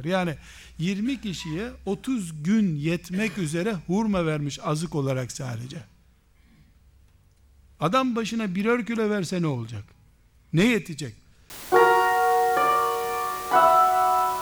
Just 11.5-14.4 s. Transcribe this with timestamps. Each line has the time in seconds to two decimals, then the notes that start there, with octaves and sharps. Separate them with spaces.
11.72 F#4 A#4 A#5
12.57 D5
13.51 E5 F#5 B5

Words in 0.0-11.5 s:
Yani 20 kişiye 30 gün yetmek üzere hurma vermiş azık olarak sadece. Adam başına birer kilo verse ne olacak? Ne yetecek?